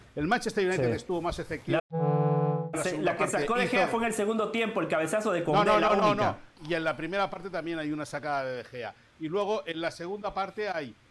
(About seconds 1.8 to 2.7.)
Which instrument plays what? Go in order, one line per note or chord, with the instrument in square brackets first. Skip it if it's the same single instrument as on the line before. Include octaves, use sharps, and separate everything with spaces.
[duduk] D3 [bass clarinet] E3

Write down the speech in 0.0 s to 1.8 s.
El Manchester United estuvo más efectivo.